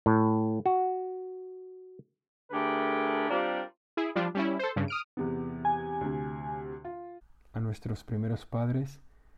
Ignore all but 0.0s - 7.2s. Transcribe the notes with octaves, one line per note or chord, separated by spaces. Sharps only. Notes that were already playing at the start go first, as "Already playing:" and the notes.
A2
F#4
D3 A3 G4 G#4 A#4 B4
G3 C4 D4 F4 G4 A#4
E4 G#4
F3 G3 D4 F4
G3 C#4 E4
A4 C5
G2 C#3
D#6 F6 D7
E2 C3 B3
G#5
D2 C3
F4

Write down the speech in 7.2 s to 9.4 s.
a nuestros primeros padres